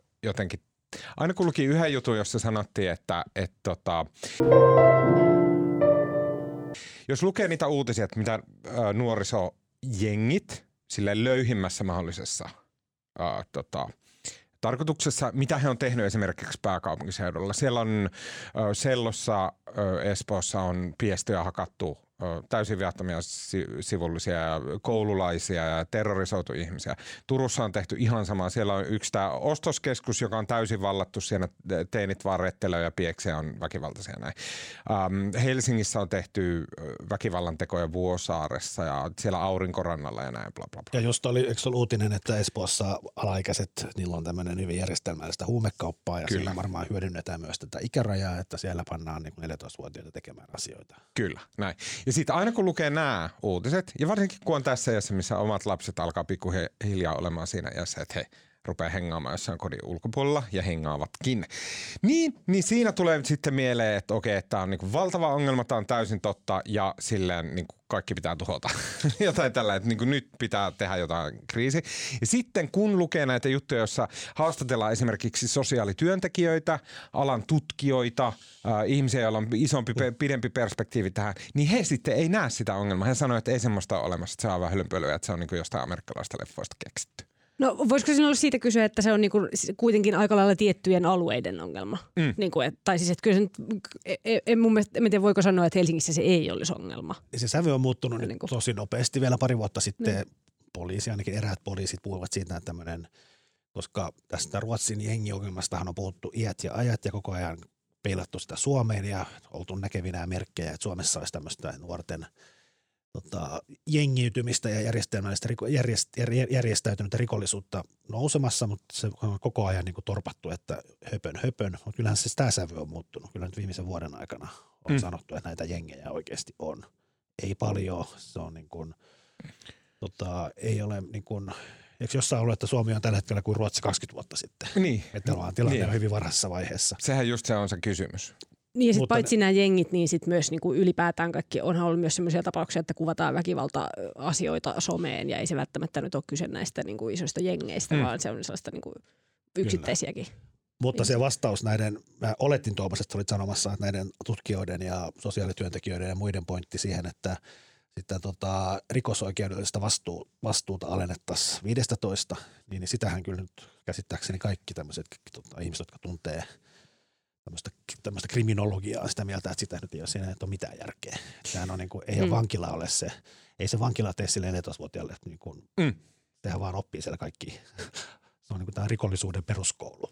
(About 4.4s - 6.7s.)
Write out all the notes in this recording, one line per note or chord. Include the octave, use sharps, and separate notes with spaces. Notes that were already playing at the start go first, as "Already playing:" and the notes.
Already playing: C2 C3 E3 E4 A#4
C5
E5
G2 D3 F3
D5